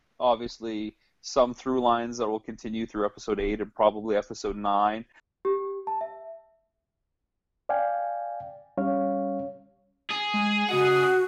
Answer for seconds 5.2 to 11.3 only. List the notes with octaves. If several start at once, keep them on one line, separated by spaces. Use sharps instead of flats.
G4
A5
E5
D5 F5 G5 G#5
G3 C#4 C#5 F5
G#4
G#3
C#3 F#4 D#5 F#5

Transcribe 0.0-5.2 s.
obviously some through lines that will continue through episode 8 and probably episode 9